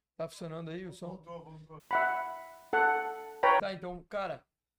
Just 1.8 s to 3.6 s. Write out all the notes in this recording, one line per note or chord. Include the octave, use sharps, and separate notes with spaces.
E5 F#5 B5
A4 F#5
B4 C#5 G5 A#5 B5